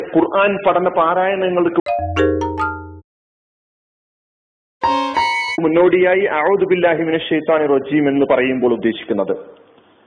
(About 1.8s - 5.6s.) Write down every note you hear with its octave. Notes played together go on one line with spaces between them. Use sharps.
D5 F5
F2
D#4 G4 G#4 A#4 C5
A#5
A5 D#6 F6
C#4 C5 A#5
A#5 B5 C#7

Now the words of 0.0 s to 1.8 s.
ഖുർആൻ പഠന പാരായണങ്ങൾക്ക്